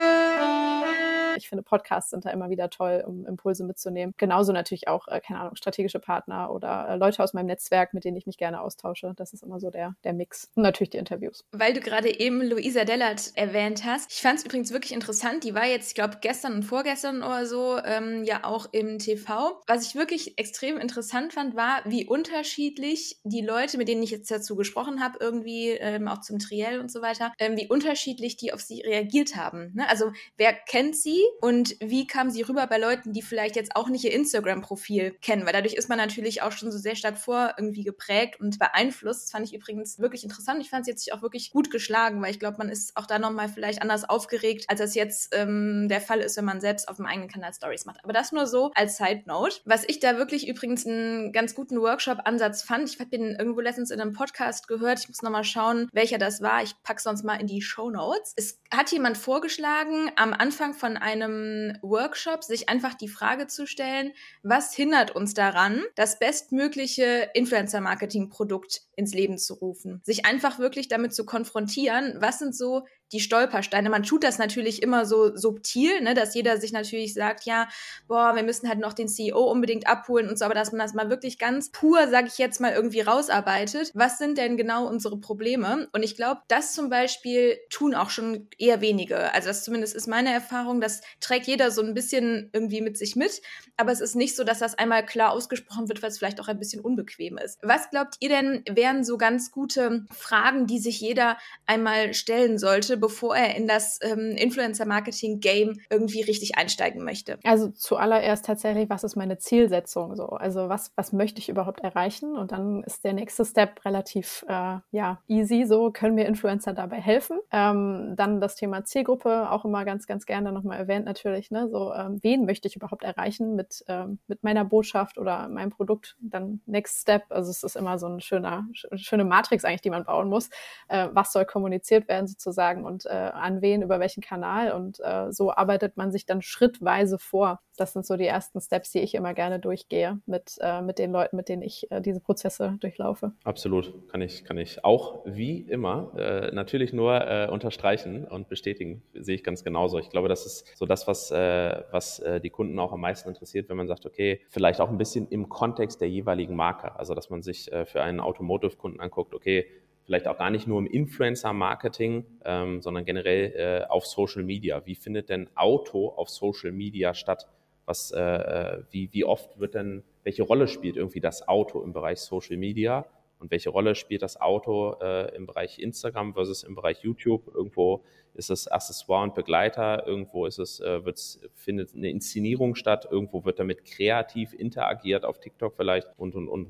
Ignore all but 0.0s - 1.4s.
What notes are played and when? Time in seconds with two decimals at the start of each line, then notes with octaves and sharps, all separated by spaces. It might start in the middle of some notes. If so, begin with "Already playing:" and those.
Already playing: E4
0.39 D4
0.84 E4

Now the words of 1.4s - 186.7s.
Ich finde, Podcasts sind da immer wieder toll, um Impulse mitzunehmen mitzunehmen. Genauso natürlich auch, äh, keine Ahnung, strategische Partner oder äh, Leute aus meinem Netzwerk, mit denen ich mich gerne austausche. Das ist immer so der, der Mix. Und natürlich die Interviews. Weil du gerade eben Luisa Dellert erwähnt hast. Ich fand es übrigens wirklich interessant. Die war jetzt, ich glaube, gestern und vorgestern oder so ähm, ja auch im TV. Was ich wirklich extrem interessant fand, war, wie unterschiedlich die Leute, mit denen ich jetzt dazu gesprochen habe, irgendwie ähm, auch zum Triell und so weiter, ähm, wie unterschiedlich die auf sie reagiert haben. Ne? Also wer kennt sie und wie kam sie rüber bei Leuten, die vielleicht jetzt jetzt auch nicht ihr Instagram-Profil kennen, weil dadurch ist man natürlich auch schon so sehr stark vor irgendwie geprägt und beeinflusst. Das fand ich übrigens wirklich interessant. Ich fand es jetzt auch wirklich gut geschlagen, weil ich glaube, man ist auch da nochmal vielleicht anders aufgeregt, als das jetzt ähm, der Fall ist, wenn man selbst auf dem eigenen Kanal Stories macht. Aber das nur so als Side Note. Was ich da wirklich übrigens einen ganz guten Workshop-Ansatz fand, ich habe den irgendwo letztens in einem Podcast gehört, ich muss nochmal schauen, welcher das war. Ich pack sonst mal in die Show Notes. Es hat jemand vorgeschlagen, am Anfang von einem Workshop sich einfach die Frage zu stellen, was hindert uns daran, das bestmögliche Influencer-Marketing-Produkt ins Leben zu rufen? Sich einfach wirklich damit zu konfrontieren, was sind so die Stolpersteine. Man tut das natürlich immer so subtil, ne, dass jeder sich natürlich sagt, ja, boah, wir müssen halt noch den CEO unbedingt abholen und so, aber dass man das mal wirklich ganz pur, sage ich jetzt mal, irgendwie rausarbeitet. Was sind denn genau unsere Probleme? Und ich glaube, das zum Beispiel tun auch schon eher wenige. Also das zumindest ist meine Erfahrung. Das trägt jeder so ein bisschen irgendwie mit sich mit, aber es ist nicht so, dass das einmal klar ausgesprochen wird, weil es vielleicht auch ein bisschen unbequem ist. Was glaubt ihr denn, wären so ganz gute Fragen, die sich jeder einmal stellen sollte, bevor er in das ähm, Influencer-Marketing-Game irgendwie richtig einsteigen möchte? Also zuallererst tatsächlich, was ist meine Zielsetzung so? Also was, was möchte ich überhaupt erreichen? Und dann ist der nächste Step relativ äh, ja, easy. So können mir Influencer dabei helfen. Ähm, dann das Thema Zielgruppe, auch immer ganz, ganz gerne nochmal erwähnt natürlich. Ne? So, ähm, wen möchte ich überhaupt erreichen mit, ähm, mit meiner Botschaft oder meinem Produkt? Dann Next Step. Also es ist immer so ein schöner, schöne Matrix eigentlich, die man bauen muss. Äh, was soll kommuniziert werden sozusagen? und äh, an wen, über welchen Kanal. Und äh, so arbeitet man sich dann schrittweise vor. Das sind so die ersten Steps, die ich immer gerne durchgehe mit, äh, mit den Leuten, mit denen ich äh, diese Prozesse durchlaufe. Absolut, kann ich, kann ich auch wie immer äh, natürlich nur äh, unterstreichen und bestätigen, sehe ich ganz genauso. Ich glaube, das ist so das, was, äh, was äh, die Kunden auch am meisten interessiert, wenn man sagt, okay, vielleicht auch ein bisschen im Kontext der jeweiligen Marke. Also, dass man sich äh, für einen Automotive-Kunden anguckt, okay, vielleicht auch gar nicht nur im Influencer-Marketing, ähm, sondern generell äh, auf Social Media. Wie findet denn Auto auf Social Media statt? Was, äh, äh, wie, wie oft wird denn, welche Rolle spielt irgendwie das Auto im Bereich Social Media? Und welche Rolle spielt das Auto äh, im Bereich Instagram versus im Bereich YouTube? Irgendwo ist es Accessoire und Begleiter, irgendwo ist es, äh, wird's, findet eine Inszenierung statt, irgendwo wird damit kreativ interagiert, auf TikTok vielleicht und und und.